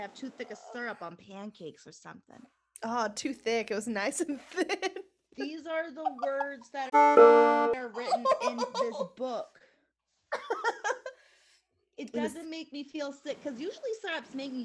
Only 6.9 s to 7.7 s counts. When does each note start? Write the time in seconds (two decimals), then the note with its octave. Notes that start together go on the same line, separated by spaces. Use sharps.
6.93 D4 A4
7.17 A#3 D4 A#4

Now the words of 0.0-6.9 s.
have too thick a syrup on pancakes or something. Oh, too thick. It was nice and thin. These are the words that